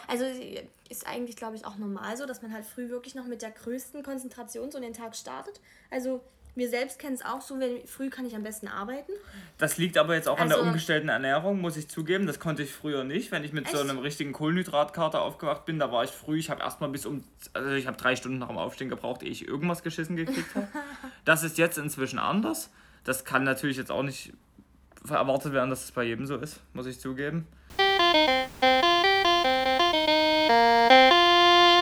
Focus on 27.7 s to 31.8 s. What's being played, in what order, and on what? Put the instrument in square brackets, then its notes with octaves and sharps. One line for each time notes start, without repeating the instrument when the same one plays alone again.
[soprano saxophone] G4
F4
D#4
C4
C4
F4
G4
F4
C4
C4
F4
D#4
D#4
A#3
C4
F4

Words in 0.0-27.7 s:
also ist eigentlich, glaube ich, auch normal so, dass man halt früh wirklich noch mit der größten Konzentration so in den Tag startet. Also mir selbst kennen es auch so, wenn, früh kann ich am besten arbeiten. Das liegt aber jetzt auch also, an der also- umgestellten Ernährung, muss ich zugeben. Das konnte ich früher nicht. Wenn ich mit echt? so einem richtigen Kohlenhydratkater aufgewacht bin, da war ich früh, ich habe erstmal bis um, also ich habe drei Stunden nach dem Aufstehen gebraucht, ehe ich irgendwas geschissen gekriegt habe. das ist jetzt inzwischen anders. Das kann natürlich jetzt auch nicht erwartet werden, dass es bei jedem so ist, muss ich zugeben.